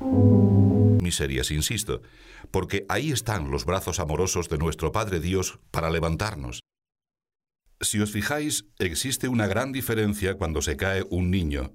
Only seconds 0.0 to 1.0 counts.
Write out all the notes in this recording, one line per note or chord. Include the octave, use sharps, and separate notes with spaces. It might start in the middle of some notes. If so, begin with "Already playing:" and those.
C4
G#2 B3
G3
G#2 C4
G#2 B3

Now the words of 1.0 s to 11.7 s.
miserias, insisto, porque ahí están los brazos amorosos de nuestro Padre Dios para levantarnos. Si os fijáis, existe una gran diferencia cuando se cae un niño